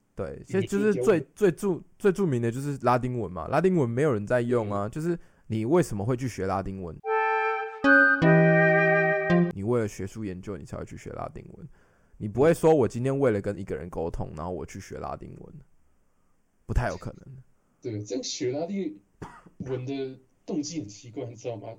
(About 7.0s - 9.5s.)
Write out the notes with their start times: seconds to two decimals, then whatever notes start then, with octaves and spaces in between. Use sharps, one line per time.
7.04 A4 G5
7.84 C#4 D#6 F#6 G6
8.22 E3 G4 D#5 G5
9.30 F3